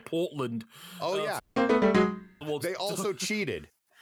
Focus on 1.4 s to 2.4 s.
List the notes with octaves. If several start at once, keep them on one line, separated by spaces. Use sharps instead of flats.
A#3 C4
A3 B3
G3 A3
F#3 G#3